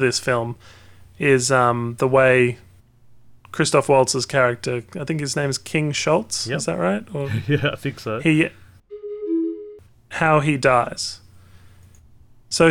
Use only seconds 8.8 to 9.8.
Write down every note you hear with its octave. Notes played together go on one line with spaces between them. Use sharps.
G#4
G#4
E4
G#4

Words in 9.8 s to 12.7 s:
how he dies. So